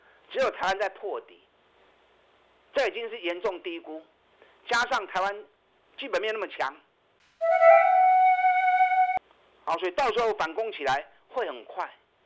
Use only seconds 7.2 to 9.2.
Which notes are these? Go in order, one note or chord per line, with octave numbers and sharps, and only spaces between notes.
E5
F#5
E5
G5
F#5